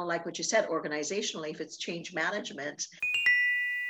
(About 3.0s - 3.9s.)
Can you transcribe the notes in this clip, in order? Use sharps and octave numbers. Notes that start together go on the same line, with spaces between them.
D#7
F7
B6